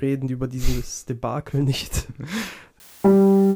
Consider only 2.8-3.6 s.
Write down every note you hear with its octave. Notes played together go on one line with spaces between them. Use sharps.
G3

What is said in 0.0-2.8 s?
reden über dieses Debakel nicht.